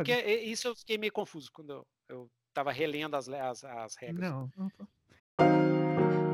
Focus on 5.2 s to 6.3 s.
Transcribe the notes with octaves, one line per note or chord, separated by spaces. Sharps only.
D#3 F#3 C4 D#4 F5
D#3 F#3 A#3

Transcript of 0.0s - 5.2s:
Porque isso eu fiquei meio confuso quando eu, estava relendo as, as, as regras. Não, não tô.